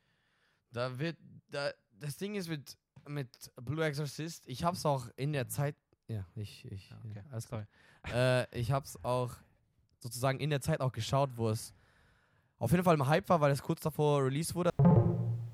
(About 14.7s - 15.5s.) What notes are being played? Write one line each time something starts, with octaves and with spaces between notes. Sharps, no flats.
C#3
F3
D3
A#2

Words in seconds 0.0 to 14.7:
Da wird, da, das Ding ist mit, mit Blue Exorcist, ich hab's auch in der Zeit, ja, ich, ich, Ja, okay. ja, alles Sorry. äh, ich hab's auch sozusagen in der Zeit auch geschaut, wo es auf jeden Fall im Hype war, weil es kurz davor released wurde.